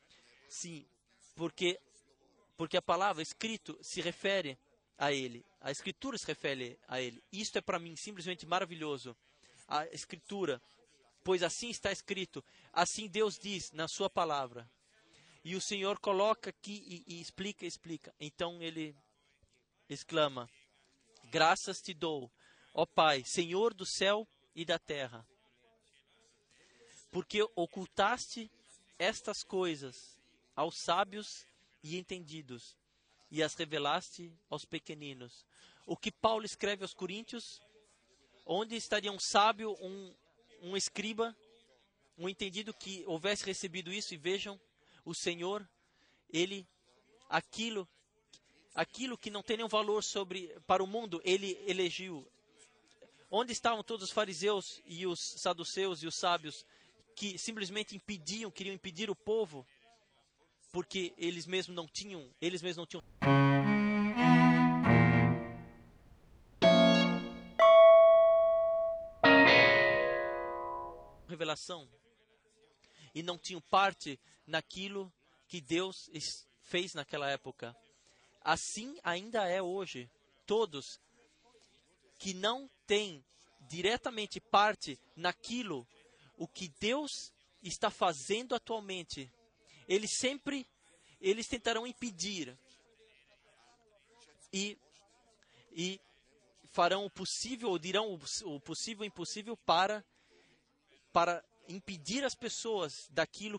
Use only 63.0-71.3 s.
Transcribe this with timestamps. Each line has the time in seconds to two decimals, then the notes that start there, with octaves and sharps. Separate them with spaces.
63.21 C#3
63.64 G#3
64.16 E3 B3
64.83 E2 A#2
66.63 F3 A#3 C#4 C#5 E5
67.59 E5 C#6
69.23 C#4 A#4 D#5
69.45 F4 G#4 B4 C#5 D#5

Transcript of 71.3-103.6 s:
revelação e não tinham parte naquilo que Deus fez naquela época. Assim ainda é hoje. Todos que não têm diretamente parte naquilo o que Deus está fazendo atualmente, eles sempre eles tentarão impedir e, e farão o possível, ou dirão o, possível e impossível para para impedir as pessoas daquilo